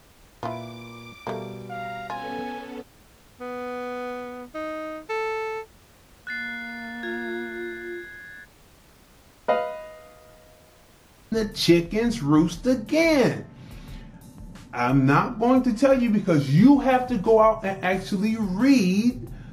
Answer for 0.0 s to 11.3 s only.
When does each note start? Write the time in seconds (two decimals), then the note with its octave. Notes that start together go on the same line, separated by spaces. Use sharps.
0.43 A#2 E4 F4 B4 D6
1.27 B2 G3 A3 A#3
1.70 F5 A#5
2.10 B3 C#4 F4 A4 G#5
3.41 B3
4.55 D#4
5.09 A4
6.27 A#3 F#6 A6 C7
7.03 F4 G#6
9.48 B4 D#5 F5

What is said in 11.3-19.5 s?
The chickens roost again. I'm not going to tell you because you have to go out and actually read